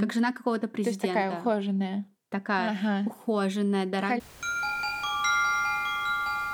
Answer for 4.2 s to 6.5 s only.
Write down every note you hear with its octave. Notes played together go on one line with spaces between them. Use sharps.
F6 D7
G#5
G#5
D6
F6 C7
G#5
G#5
D6
F6
G#5